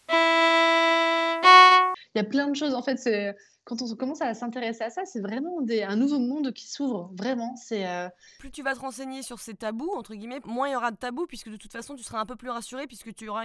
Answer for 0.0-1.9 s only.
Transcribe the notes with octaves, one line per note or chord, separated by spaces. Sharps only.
E4
F#4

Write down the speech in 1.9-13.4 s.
Il y a plein de choses. En fait, c'est quand on commence à s'intéresser à ça, c'est vraiment des, un nouveau monde qui s'ouvre. Vraiment, c'est. Euh, plus tu vas te renseigner sur ces tabous entre guillemets, moins il y aura de tabous puisque de toute façon, tu seras un peu plus rassuré puisque tu auras